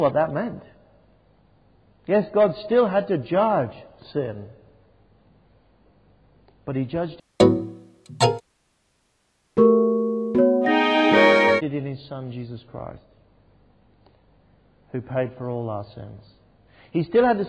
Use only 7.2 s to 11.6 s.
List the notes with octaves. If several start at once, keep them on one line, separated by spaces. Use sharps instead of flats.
A2 F#3 B3
G#4 A#4 F5 A5 A#5
A3 F#4 G4 A#4 C#6
B3 F#4 C#5
D#4 G#4 F#5 G5 A#6
G#3 F4 A#4 C#5